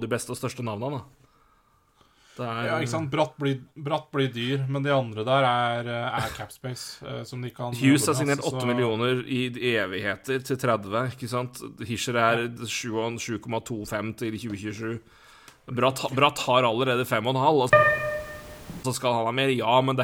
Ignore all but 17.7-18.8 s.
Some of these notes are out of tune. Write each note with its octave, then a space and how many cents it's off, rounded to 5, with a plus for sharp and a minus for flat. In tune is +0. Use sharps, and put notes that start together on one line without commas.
D5 +45